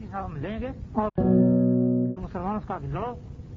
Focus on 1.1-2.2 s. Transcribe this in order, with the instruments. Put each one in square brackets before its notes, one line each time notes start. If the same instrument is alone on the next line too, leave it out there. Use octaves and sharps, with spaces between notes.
[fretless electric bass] B2 F#3